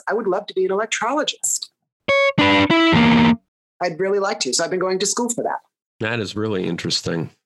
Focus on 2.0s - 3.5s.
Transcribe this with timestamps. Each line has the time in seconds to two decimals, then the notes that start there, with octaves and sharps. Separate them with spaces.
2.09 C#5
2.39 D4 B4
2.71 E4
2.92 E2 A#3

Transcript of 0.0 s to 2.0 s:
I would love to be an electrologist.